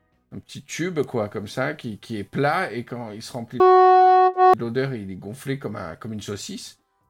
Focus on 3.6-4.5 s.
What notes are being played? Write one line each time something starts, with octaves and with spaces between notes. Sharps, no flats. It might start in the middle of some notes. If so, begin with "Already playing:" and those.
Already playing: F#4
F#4